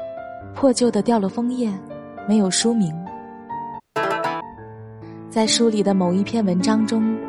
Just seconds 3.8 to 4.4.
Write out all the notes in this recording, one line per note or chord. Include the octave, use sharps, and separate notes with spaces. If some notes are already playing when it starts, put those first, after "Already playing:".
E3 A3
G3
A3
E3 B3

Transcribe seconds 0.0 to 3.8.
破旧的掉了封页，没有书名。